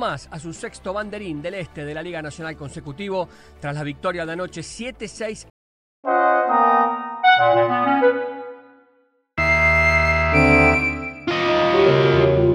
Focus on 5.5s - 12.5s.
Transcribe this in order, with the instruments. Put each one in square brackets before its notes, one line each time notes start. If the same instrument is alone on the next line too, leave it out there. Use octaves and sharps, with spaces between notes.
[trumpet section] C#4 F4 C5 D#5 F5 F#5
A#3 B3 G5 G#5 A#5 D#6
[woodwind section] F#5
A#2
A#2
B3
C#4
B4
[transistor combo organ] D#2 E5 [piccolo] C7
[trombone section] D3 C4 [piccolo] D7
[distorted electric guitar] F4 D#5
[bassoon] D#4
[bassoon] F#3 [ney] G4
[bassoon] F#2 [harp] C#3 B3 C#5
[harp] E2
[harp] G3 [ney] F4